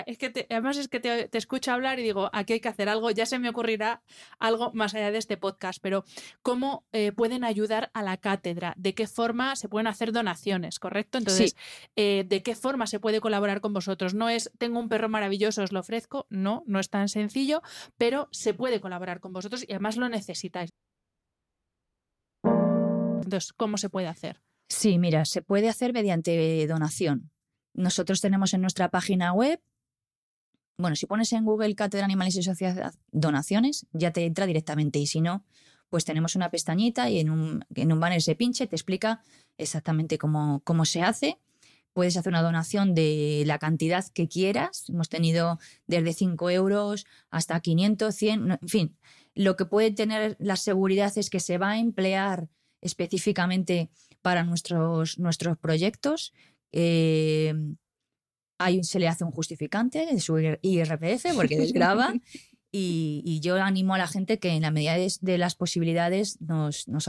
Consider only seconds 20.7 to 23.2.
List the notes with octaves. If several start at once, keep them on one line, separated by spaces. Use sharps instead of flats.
F3 G#3 A#3 D5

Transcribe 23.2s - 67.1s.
Entonces, ¿cómo se puede hacer? Sí, mira, se puede hacer mediante donación. Nosotros tenemos en nuestra página web, bueno, si pones en Google Cátedra Animales y Sociedad Donaciones, ya te entra directamente y si no, pues tenemos una pestañita y en un, en un banner se pinche, te explica exactamente cómo, cómo se hace, puedes hacer una donación de la cantidad que quieras. Hemos tenido desde 5 euros hasta 500, 100, en fin. Lo que puede tener la seguridad es que se va a emplear específicamente para nuestros, nuestros proyectos. Eh, hay, se le hace un justificante de su IRPF porque desgraba. Y, yo animo a la gente que en la medida de, las posibilidades nos, nos,